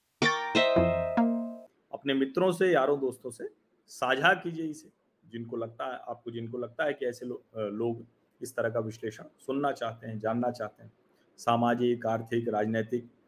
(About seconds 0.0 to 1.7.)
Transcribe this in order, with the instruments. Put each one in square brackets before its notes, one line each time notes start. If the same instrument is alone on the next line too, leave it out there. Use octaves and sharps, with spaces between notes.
[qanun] A#4 G5 D6 [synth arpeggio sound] C#6 A6
[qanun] C5 D#5 E5
[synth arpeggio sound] F2 E3
A#3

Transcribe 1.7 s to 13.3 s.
अपने मित्रों से यारों दोस्तों से साझा कीजिए इसे। जिनको लगता है आपको जिनको लगता है कि ऐसे लो, लोग इस तरह का विश्लेषण सुनना चाहते हैं, जानना चाहते हैं। सामाजिक, आर्थिक, राजनीतिक,